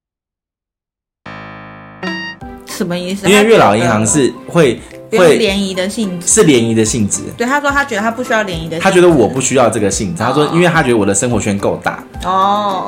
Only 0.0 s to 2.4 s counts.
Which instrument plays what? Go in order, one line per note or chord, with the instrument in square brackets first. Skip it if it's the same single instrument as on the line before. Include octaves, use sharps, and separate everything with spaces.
[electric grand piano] G#1
[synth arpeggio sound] F#3 E4 [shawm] A#5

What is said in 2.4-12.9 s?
什么意思？因为月老银行是会。会联谊的性质是联谊的性质，对他说，他觉得他不需要联谊的，他觉得我不需要这个性质。他说，因为他觉得我的生活圈够大哦。